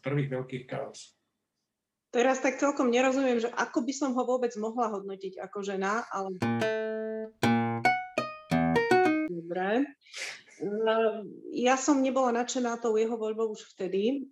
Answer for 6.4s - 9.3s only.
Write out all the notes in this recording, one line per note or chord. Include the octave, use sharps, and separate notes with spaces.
A#2
A3
A#2
F#5
D#5
E2
A#4
F#4
D#4